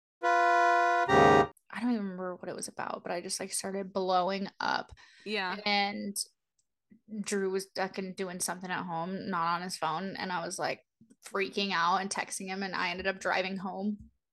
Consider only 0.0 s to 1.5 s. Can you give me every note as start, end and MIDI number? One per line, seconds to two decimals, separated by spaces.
0.23 1.03 65
0.23 1.03 71
1.08 1.41 39
1.08 1.41 44
1.08 1.41 49
1.08 1.41 67
1.08 1.41 82